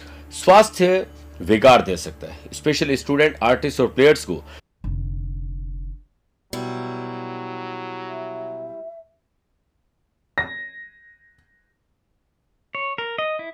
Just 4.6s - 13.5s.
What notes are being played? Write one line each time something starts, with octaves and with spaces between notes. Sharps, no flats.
F1 D3
B2 F#3 G3 E4
E5
A#6
C#5
A#4
D#5
E4